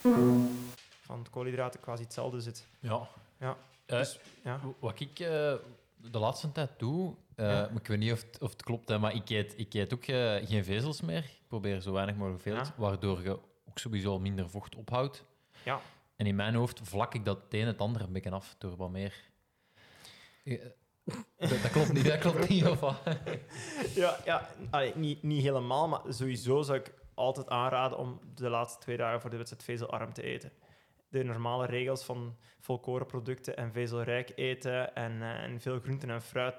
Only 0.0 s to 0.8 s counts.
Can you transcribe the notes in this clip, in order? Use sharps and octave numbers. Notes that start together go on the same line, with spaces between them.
B3
A#3
B2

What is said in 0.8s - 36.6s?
van koolhydraten quasi hetzelfde zit. ja. Ja. Eh, Dus, ja. Wat ik eh, de laatste tijd doe, Ja. ik weet niet of het, of het klopt, hè, maar ik eet, ik eet ook geen vezels meer. Ik probeer zo weinig mogelijk vezels, Ja. waardoor je ook sowieso minder vocht ophoudt. Ja. En in mijn hoofd vlak ik dat het een het ander een beetje af door wat meer... Dat, dat klopt niet, dat klopt niet, of? Ja, ja niet, niet helemaal, maar sowieso zou ik altijd aanraden om de laatste twee dagen voor de wedstrijd vezelarm te eten. De normale regels van volkorenproducten en vezelrijk eten en, eh, en veel groenten en fruit,